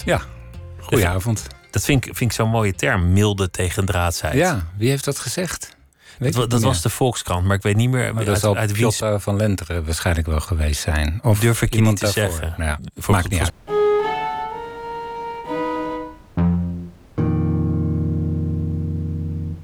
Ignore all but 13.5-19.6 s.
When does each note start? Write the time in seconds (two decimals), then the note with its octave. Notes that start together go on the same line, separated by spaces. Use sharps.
13.69 G#4
14.01 A4 F#5
14.52 A#4
15.47 D#4 B4
16.37 F2
17.18 F2 A#2 D#3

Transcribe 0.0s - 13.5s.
Ja, goedenavond. Dat vind ik, vind ik zo'n mooie term, milde tegendraadsheid. Ja, wie heeft dat gezegd? Dat, dat was de Volkskrant, maar ik weet niet meer maar dat uit, uit van Lenteren waarschijnlijk wel geweest zijn. Of durf ik iemand te zeggen. Nou ja, maakt niet uit.